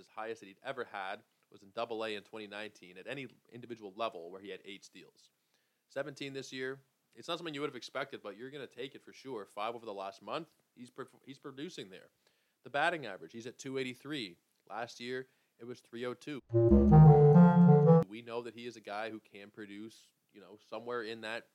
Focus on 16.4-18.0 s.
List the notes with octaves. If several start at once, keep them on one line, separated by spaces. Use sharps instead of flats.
A#2
C#2
D#3
D3
F3
D3
E3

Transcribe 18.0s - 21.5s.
We know that he is a guy who can produce, you know, somewhere in that